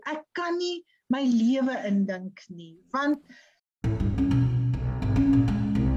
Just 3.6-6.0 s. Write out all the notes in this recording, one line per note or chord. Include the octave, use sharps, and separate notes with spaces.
A2
G2
C#4
B2
B1
G#1
C#4
A#2
G#3
C2